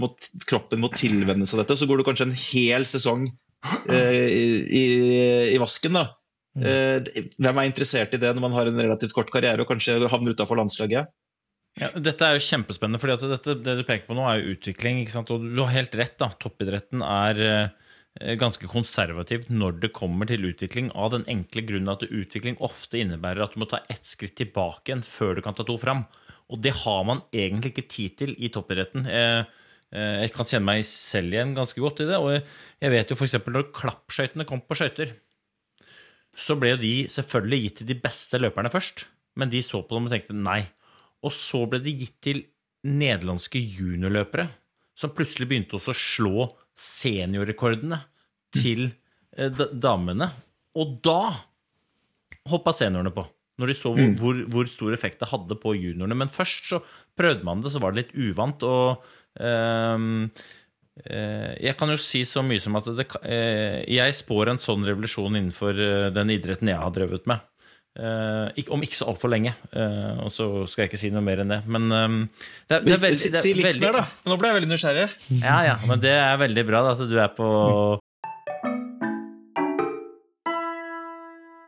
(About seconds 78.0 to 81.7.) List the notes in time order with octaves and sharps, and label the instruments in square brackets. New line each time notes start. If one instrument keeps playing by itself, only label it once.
[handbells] A5
D5 F#5
A3 B3 D5 D#6 C#7
A3 C#4 E4 G6 A6
C#4 D4 F#4 E5 G5 A#5
F4 G#4 A4 G5 D#6 E6
[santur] E4 B5